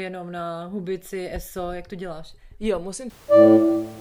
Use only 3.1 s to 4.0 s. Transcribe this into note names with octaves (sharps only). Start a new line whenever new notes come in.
A2 D5